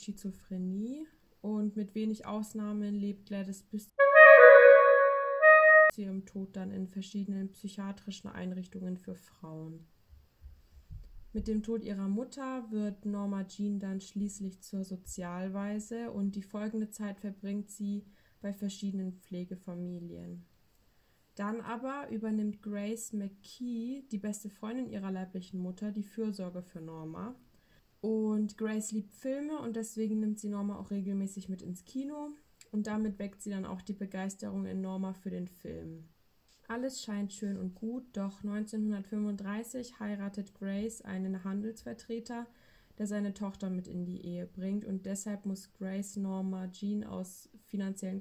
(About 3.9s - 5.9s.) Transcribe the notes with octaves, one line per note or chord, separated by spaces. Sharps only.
C#5
D#5
C#5
B4
C#5
D#5